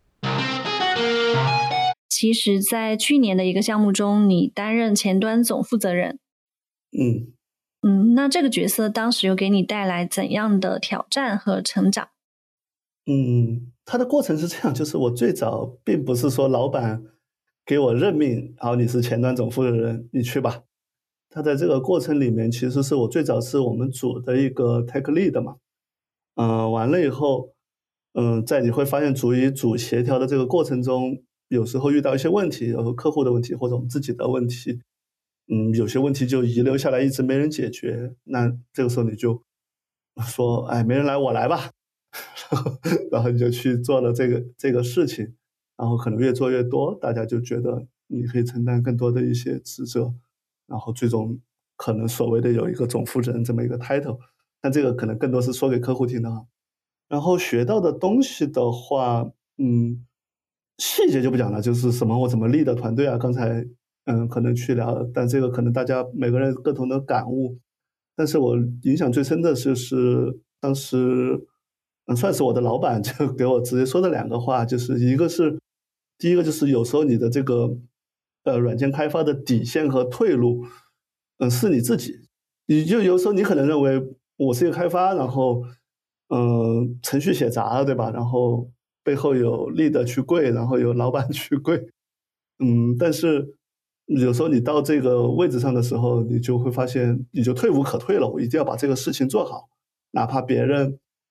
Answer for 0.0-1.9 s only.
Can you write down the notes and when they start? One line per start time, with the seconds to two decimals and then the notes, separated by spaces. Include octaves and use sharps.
0.23 C2
0.38 C4
0.66 G#4
0.80 F#4
0.96 A#3
1.34 C3
1.47 G#5
1.71 F#5